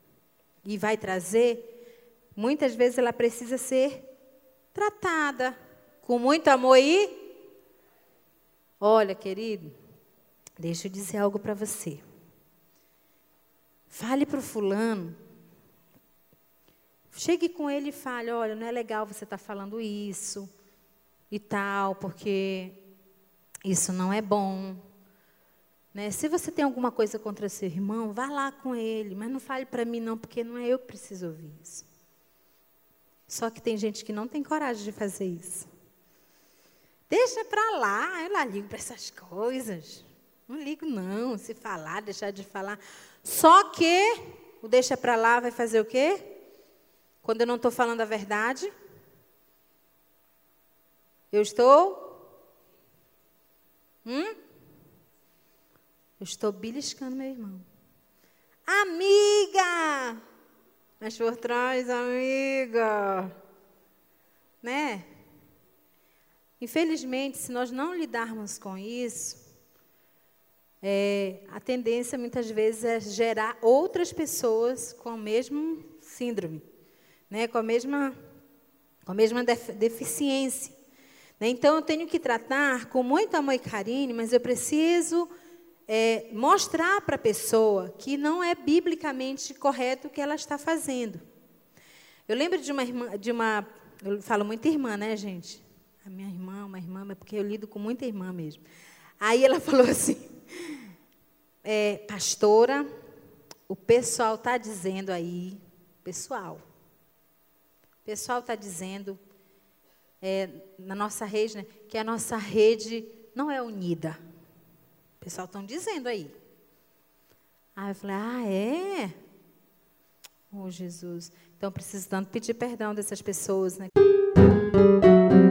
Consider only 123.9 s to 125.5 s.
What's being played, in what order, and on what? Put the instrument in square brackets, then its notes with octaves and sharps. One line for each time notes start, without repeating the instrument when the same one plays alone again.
[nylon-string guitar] G4 G#4
F2 A#2 G3 G#3 B3
G#3
G3 G#4
F#3 F#4 E5
F#3 G3 C4